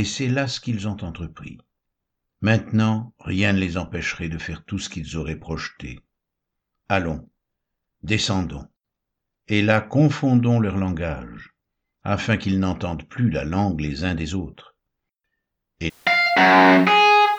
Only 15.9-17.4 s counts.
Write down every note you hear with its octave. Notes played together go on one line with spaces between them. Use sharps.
F5
F#2
G#4